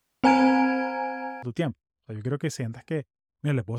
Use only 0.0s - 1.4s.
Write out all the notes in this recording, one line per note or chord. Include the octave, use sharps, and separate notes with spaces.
C4 C5 G#5 A#5 G#6 D7